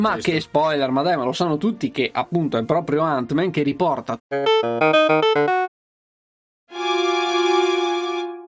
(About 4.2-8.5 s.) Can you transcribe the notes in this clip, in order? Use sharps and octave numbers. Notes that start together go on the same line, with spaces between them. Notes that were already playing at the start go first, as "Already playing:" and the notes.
C#3
A4
A#2
D#3
D#4
D#3
A4
D3
F#4
F4 F#4 G#5 D6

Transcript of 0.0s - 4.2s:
Ma questo. che spoiler, ma dai, ma lo sanno tutti che appunto è proprio Ant-Man che riporta